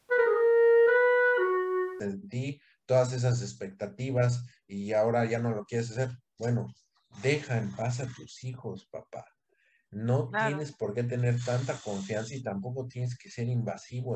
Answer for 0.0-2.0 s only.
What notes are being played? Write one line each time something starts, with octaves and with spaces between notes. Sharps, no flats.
B4
A#4
G#4
A#4
B4
F#4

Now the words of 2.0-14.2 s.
en ti, todas esas expectativas, y ahora ya no lo quieres hacer. Bueno, deja en paz a tus hijos, papá. No tienes por qué tener tanta confianza y tampoco tienes que ser invasivo